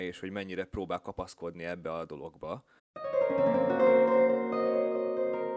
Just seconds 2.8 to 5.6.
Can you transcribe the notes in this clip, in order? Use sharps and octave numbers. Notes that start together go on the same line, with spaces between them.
D#5
C#5
C5
A#4
C#4
C4
A#3
C4
F#4
C5
A#4
C5
C5
D#5
C#5
C5
D#5
C5
A#4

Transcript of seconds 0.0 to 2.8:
és hogy mennyire próbál kapaszkodni ebbe a dologba,